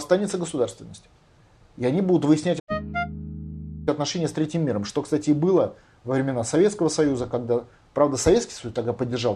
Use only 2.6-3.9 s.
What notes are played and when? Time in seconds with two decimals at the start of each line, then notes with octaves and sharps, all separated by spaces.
2.70 D#2 D#3 G#3 C#4 D#5
2.95 F5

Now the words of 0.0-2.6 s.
останется государственность. И они будут выяснять